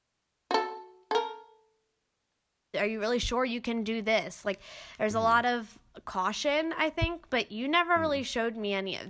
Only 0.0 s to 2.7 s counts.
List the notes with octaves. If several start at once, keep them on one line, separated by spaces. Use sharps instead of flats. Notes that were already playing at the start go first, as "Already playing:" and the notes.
F#4 A4
A4 A#4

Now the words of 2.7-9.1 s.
Are you really sure you can do this?" Like there's a lot of caution, I think, but you never really showed me any of